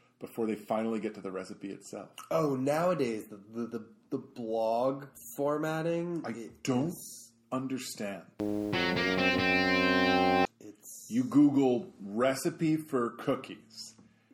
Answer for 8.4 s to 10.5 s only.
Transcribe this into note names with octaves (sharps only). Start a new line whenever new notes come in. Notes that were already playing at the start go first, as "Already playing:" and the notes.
Already playing: G#2
F2 F#3
A#3
F#2
C4
F#2
C4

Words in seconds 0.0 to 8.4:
before they finally get to the recipe itself. oh, nowadays the the, the, the blog formatting. I don't It's, understand.